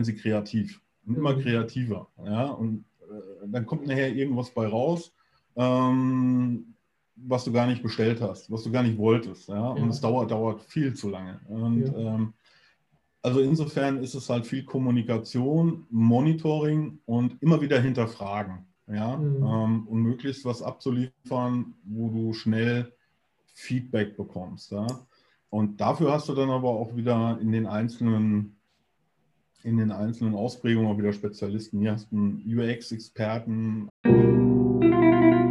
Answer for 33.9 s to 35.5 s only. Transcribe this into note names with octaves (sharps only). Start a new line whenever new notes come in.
C#2 B2 G3 A#3 B3
E4
F4
E4
F4
E4
F4